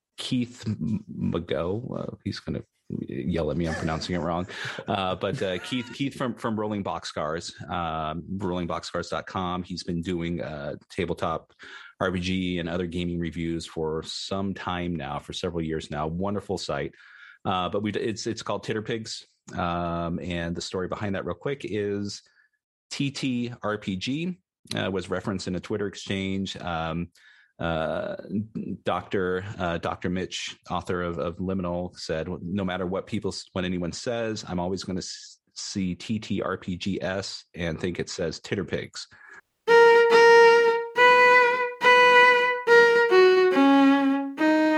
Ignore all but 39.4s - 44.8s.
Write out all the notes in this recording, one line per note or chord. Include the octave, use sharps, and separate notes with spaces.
A#4
A#4
B4
B4
A#4
F#4
C#4
D#4